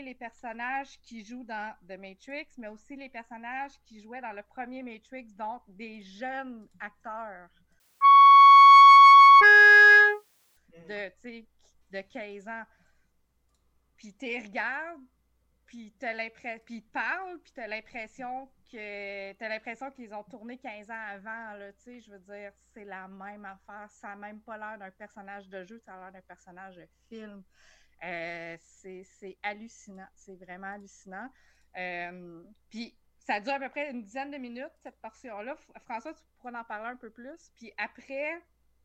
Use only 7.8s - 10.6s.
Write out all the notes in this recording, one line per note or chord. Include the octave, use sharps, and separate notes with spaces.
C#6
G#4